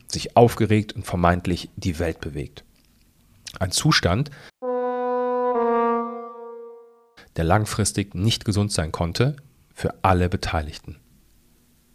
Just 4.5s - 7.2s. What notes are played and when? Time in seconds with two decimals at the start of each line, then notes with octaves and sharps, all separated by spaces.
4.64 B3
5.55 A#3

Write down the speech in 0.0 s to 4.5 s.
sich aufgeregt und vermeintlich die Welt bewegt. Ein Zustand,